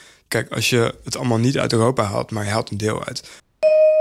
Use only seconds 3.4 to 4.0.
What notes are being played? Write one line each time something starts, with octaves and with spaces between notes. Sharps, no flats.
D#5